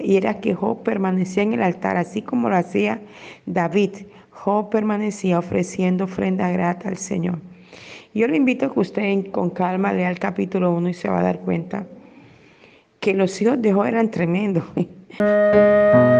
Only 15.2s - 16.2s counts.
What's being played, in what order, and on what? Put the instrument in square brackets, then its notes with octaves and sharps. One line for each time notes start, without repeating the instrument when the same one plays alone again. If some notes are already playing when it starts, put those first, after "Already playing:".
Already playing: [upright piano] G#3 [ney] D#5
[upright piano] G#3
B2